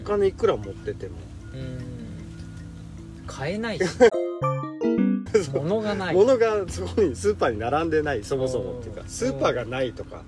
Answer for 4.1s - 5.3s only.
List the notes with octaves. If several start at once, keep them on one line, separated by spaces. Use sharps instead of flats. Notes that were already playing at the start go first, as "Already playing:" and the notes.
F4 C5 D#5 E5
C#3 C5 A5 D6
D#4
A#3 E4 G#4 A#4
G3 B3 C#4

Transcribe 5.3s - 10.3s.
物がない。物がそこにスーパーに並んでないそもそもっていうかうん。スーパーがないとか。